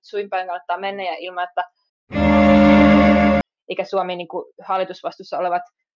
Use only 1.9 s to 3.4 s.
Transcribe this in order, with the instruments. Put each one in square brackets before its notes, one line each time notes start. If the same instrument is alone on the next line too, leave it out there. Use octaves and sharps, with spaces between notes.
[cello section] D#2 G#3 D4 C#5 F5